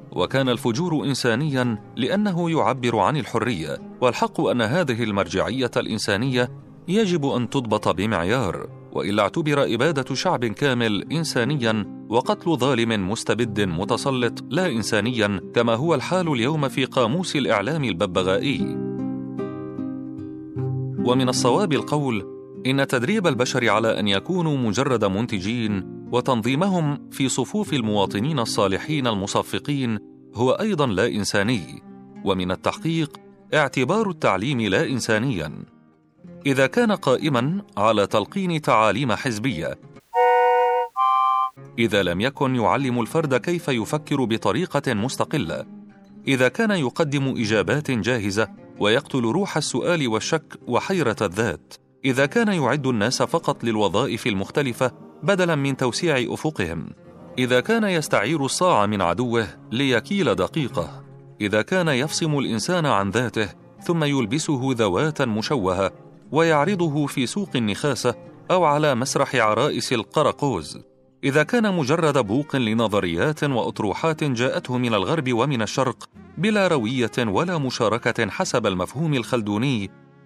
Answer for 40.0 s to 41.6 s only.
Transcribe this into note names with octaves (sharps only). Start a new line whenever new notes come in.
B4 F#5 A#5
G5 C6 D6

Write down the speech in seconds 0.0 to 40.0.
وكان الفجور انسانيا لأنه يعبر عن الحرية. والحق أن هذه المرجعية الإنسانية يجب أن تضبط بمعيار. وإلا اعتبر إبادة شعب كامل انسانيا وقتل ظالم مستبد متسلط لا انسانيا كما هو الحال اليوم في قاموس الإعلام الببغائي. ومن الصواب القول إن تدريب البشر على أن يكونوا مجرد منتجين وتنظيمهم في صفوف المواطنين الصالحين المصفقين هو أيضا لا إنساني. ومن التحقيق اعتبار التعليم لا انسانيا. إذا كان قائما على تلقين تعاليم حزبية